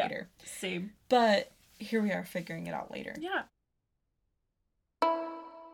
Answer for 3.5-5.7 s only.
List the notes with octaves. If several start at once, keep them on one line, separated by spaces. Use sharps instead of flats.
E4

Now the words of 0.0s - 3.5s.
later. Same. But here we are figuring it out later. Yeah.